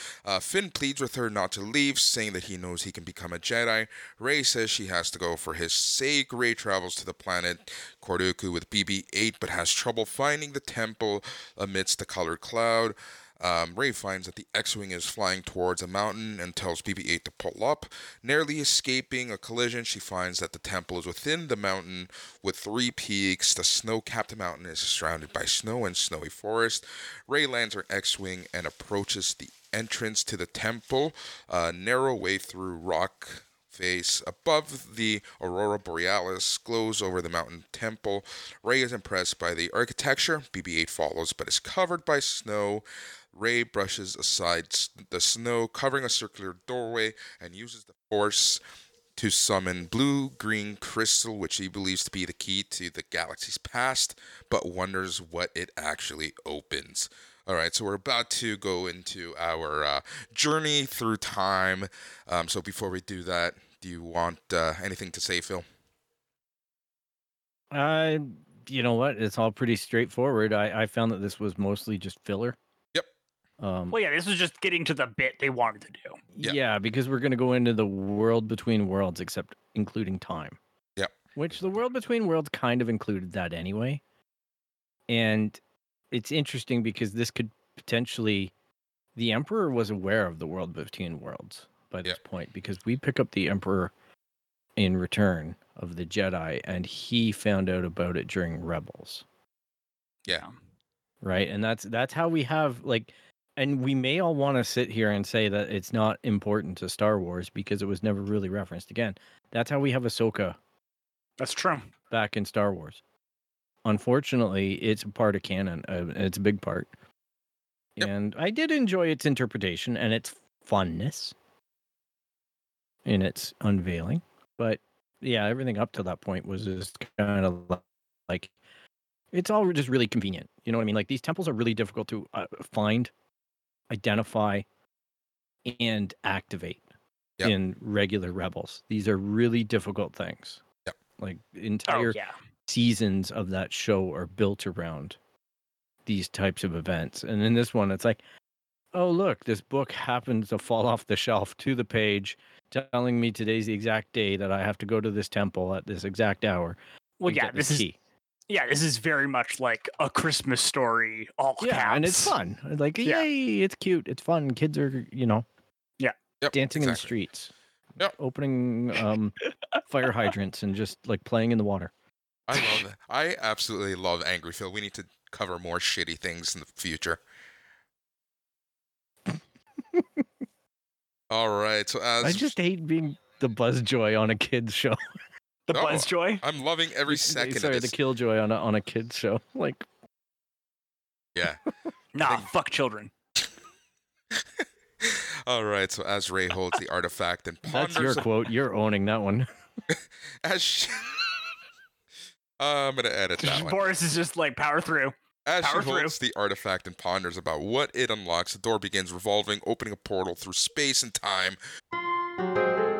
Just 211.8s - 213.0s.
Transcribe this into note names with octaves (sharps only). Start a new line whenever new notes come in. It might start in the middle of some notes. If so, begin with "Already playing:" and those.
F4 C6
F#3 F#4 G4
G#3 C4 G#4 C5
G#3 A4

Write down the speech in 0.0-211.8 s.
Uh, Finn pleads with her not to leave, saying that he knows he can become a Jedi. Rey says she has to go for his sake. Rey travels to the planet Kordoku with BB-8, but has trouble finding the temple amidst the colored cloud. Um, Rey finds that the X-wing is flying towards a mountain and tells BB-8 to pull up. Narrowly escaping a collision, she finds that the temple is within the mountain with three peaks. The snow-capped mountain is surrounded by snow and snowy forest. Rey lands her X-wing and approaches the entrance to the temple, a narrow way through rock face above the aurora borealis glows over the mountain temple Rey is impressed by the architecture. Bb8 follows but is covered by snow. Rey brushes aside the snow covering a circular doorway and uses the force to summon blue green crystal which he believes to be the key to the galaxy's past but wonders what it actually opens. All right, so we're about to go into our uh, journey through time. Um, so before we do that, do you want uh, anything to say, Phil? Uh, you know what? It's all pretty straightforward. I, I found that this was mostly just filler. Yep. Um, well yeah this was just getting to the bit they wanted to do Yeah. yeah. because we're going to go into the world between worlds, except including time. Yep. Which the world between worlds kind of included that anyway. And it's interesting because this could potentially. The Emperor was aware of the world between worlds by this Yep. point because we pick up the Emperor in Return of the Jedi, and he found out about it during Rebels Yeah. right and that's that's how we have like and we may all want to sit here and say that it's not important to Star Wars because it was never really referenced again. That's how we have Ahsoka that's true back in Star Wars. Unfortunately, it's a part of canon. Uh, it's a big part, Yep. and I did enjoy its interpretation and its funness in its unveiling. But yeah, everything up to that point was just kind of like it's all just really convenient. You know what I mean? Like these temples are really difficult to uh, find, identify, and activate Yep. in regular rebels. These are really difficult things. Yep. Like oh entire yeah seasons of that show are built around these types of events. And in this one, it's like, oh, look, this book happens to fall off the shelf to the page, telling me today's the exact day that I have to go to this temple at this exact hour. well yeah this the is yeah this is very much like a christmas story all yeah, caps. and it's fun. Like, Yeah. yay, it's cute, it's fun. Kids are, you know, Yep. dancing in the streets, Yep. opening um, fire hydrants, and just like playing in the water. I love that. I absolutely love Angry Phil. We need to cover more shitty things in the future. All right. So as I just hate being the buzz joy on a kids show. The No. Buzz Joy. I'm loving every second Sorry, of the this. killjoy on a on a kids show. Like yeah. Nah, fuck children. All right. So as Rey holds the artifact and ponders, that's your quote. You're owning that one. as she, I'm gonna edit that one. Boris is just like power through. As she Power through. holds the artifact and ponders about what it unlocks, the door begins revolving, opening a portal through space and time.